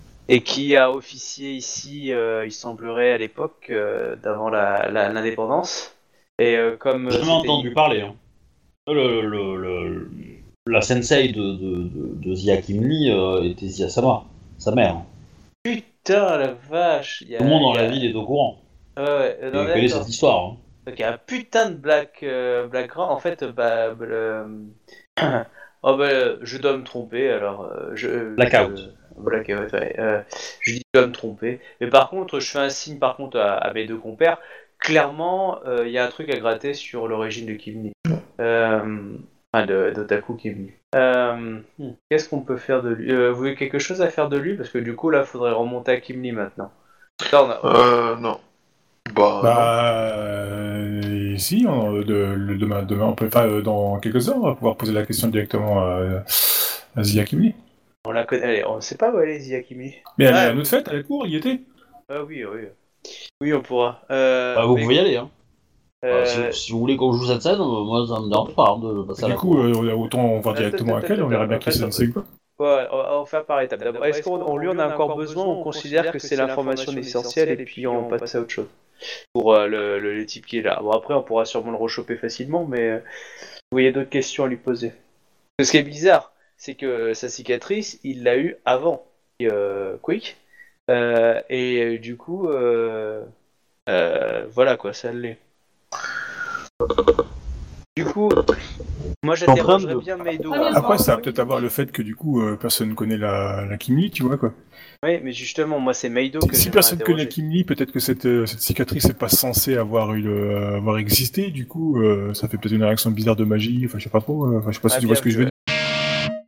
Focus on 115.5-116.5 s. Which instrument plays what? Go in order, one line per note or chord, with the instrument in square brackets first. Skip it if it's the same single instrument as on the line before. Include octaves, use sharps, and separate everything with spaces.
[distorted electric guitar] D2 A#3 [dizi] D#5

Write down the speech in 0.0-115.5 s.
Et qui a officié ici, euh, il semblerait, à l'époque, euh, d'avant la- la- l'indépendance. Et euh, comme. Euh, jamais c'était- entendu parler. Hein. Le, le- le- la sensei de, de, de, de Zia Kimli euh, était Zia Sama, sa mère. Putain, la vache il y a- Tout le monde dans il y a- la ville est au courant. Ouais, ouais, non, cette histoire. hein. Donc il y a un putain de black, euh, blackground. En fait, bah, bah, le- oh, bah, je dois me tromper. Alors, euh, je Blackout. je- blackout, ouais. Euh, je dis je dois me tromper. Mais par contre, je fais un signe par contre à, à mes deux compères. Clairement, euh, il y a un truc à gratter sur l'origine de Kimni. Euh, enfin, de d'Otaku Kimni. Euh, hmm, Qu'est-ce qu'on peut faire de lui? Euh, Vous avez quelque chose à faire de lui? Parce que du coup, là, faudrait remonter à Kimni maintenant. Là, a- Euh, non. Bah, Bah, euh, si, on- de, le- demain, demain, on peut, enfin, euh, dans quelques heures, on va pouvoir poser la question directement à, à Zia Kimli. on la connaît. allez, On ne sait pas où elle est, Zia Kimni. Mais elle est Ouais. à notre fête, à la cour, il y était. Ah oui, oui. Oui, on pourra. Euh, Bah, vous mais- pouvez y aller. Hein. euh, Bah, si, si vous voulez qu'on joue cette scène, euh, moi ça me dérange pas hein, de passer à Du la coup, cour. euh, autant on va directement à elle, on verra bien qui c'est c'est quoi. ouais, on va on va faire par étapes. D'abord, Est-ce qu'en lui on a encore besoin On considère que c'est l'information essentielle et puis on passe à autre chose pour euh, le, le, le type qui est là. Bon après on pourra sûrement le rechoper facilement, mais euh, vous voyez d'autres questions à lui poser. Ce qui est bizarre, c'est que sa cicatrice, il l'a eu avant euh, Quick, Euh, et euh, du coup, euh, euh, voilà quoi, ça l'est. Du coup, moi j'interrogerais de- bien Meido. Ah. Après, ça va peut-être avoir le fait que du coup, euh, personne ne connaît la, la Kimli, tu vois quoi. Oui, mais justement, moi c'est Meido Si, que si personne connaît la interroger. Kimli, peut-être que cette, euh, cette cicatrice n'est pas censée avoir, eu le- avoir existé, du coup, euh, ça fait peut-être une réaction bizarre de magie, enfin, je sais pas trop, euh, enfin, je sais pas si Ah, tu vois ce que je veux ouais.